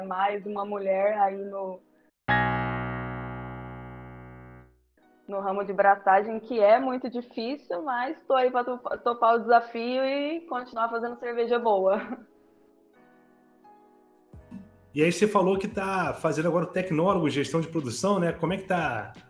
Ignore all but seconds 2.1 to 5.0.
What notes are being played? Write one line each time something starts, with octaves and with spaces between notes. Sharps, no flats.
B1 G#5 G#6 A#6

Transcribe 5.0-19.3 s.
no ramo de braçagem, que é muito difícil, mas estou aí para topar o desafio e continuar fazendo cerveja boa. E aí você falou que está fazendo agora o tecnólogo, gestão de produção, né? Como é que está